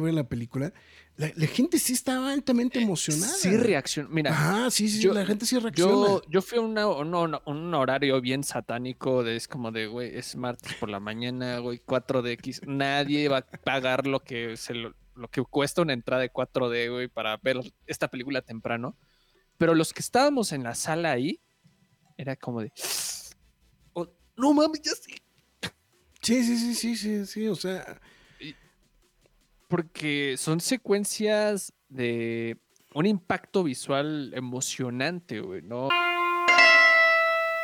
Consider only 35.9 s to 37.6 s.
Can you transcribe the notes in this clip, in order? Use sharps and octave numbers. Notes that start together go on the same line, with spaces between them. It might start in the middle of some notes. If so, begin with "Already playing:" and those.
Already playing: F4
F5
E5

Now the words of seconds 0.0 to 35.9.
ver la película, la, la gente sí estaba altamente emocionada. Sí reacciona. Mira, Ajá, sí, sí, yo- la gente sí reacciona. yo, yo fui a una- un, un- un horario bien satánico de es como de, güey, es martes por la mañana, güey, 4DX. Nadie va a pagar lo que, se lo, lo que cuesta una entrada de 4D, güey, para ver esta película temprano. Pero los que estábamos en la sala ahí, era como de, "Oh, no mames, ya sí. Sí, sí, sí, sí, sí, sí, o sea, Porque son secuencias de un impacto visual emocionante, güey, ¿no?